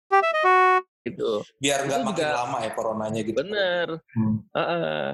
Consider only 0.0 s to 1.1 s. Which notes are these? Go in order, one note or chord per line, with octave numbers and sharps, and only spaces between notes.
G4
E5
D#5
F#4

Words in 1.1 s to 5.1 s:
gitu. Biar nggak makin juga- lama ya coronanya gitu. Bener. Hmm. Heeh.